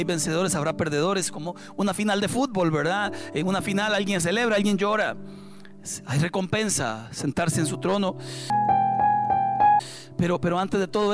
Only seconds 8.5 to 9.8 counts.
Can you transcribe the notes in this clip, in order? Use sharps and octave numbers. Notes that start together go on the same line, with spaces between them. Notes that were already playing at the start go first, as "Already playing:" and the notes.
Already playing: B2 G#3 G#5
G5
G#5
G5
G#5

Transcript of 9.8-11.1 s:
Pero, pero antes de todo